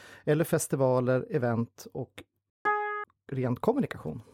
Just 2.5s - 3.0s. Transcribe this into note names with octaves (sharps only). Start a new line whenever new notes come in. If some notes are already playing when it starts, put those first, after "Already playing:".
G#4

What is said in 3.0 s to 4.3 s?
rent kommunikation.